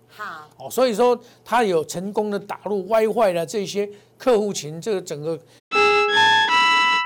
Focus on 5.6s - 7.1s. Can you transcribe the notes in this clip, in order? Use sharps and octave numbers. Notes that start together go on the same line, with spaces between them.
G#4 E6
A5 G#6
B5 E6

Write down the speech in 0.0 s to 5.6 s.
好，哦，所以说它有成功的打入 WiFi 的这些客户群，这个整个